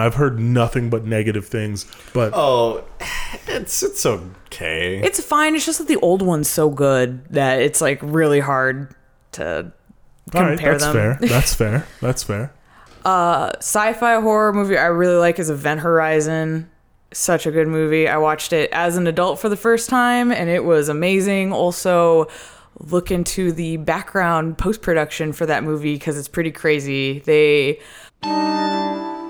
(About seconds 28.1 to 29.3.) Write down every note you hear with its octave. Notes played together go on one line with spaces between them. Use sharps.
G3 D4 D#4 A5
E4